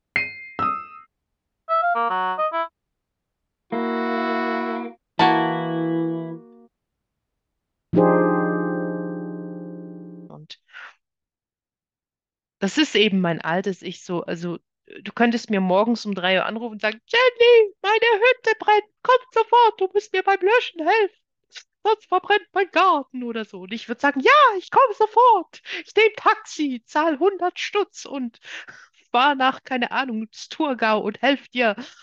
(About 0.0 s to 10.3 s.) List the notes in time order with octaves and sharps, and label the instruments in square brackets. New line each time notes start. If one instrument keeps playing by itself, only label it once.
[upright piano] C7 D#7
D#6 E6
[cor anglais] E5
F5
A#3
F#3
D#5
E4
[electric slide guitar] A#3 [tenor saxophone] E4 [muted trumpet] F#4
[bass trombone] E3 [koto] A#3 F#4 [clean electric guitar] E4 [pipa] A5
[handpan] F3 D4 D#4 G4 G#4 C5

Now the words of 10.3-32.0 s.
Und das ist eben mein altes Ich so. Also du könntest mir morgens um drei Uhr anrufen und sagen, Jenny, meine Hütte brennt, komm sofort, du musst mir beim Löschen helfen. Sonst verbrennt mein Garten oder so. Und ich würde sagen, ja, ich komme sofort. Ich nehme Taxi, zahl hundert Stutz und fahr nach, keine Ahnung, Sturgau und helf dir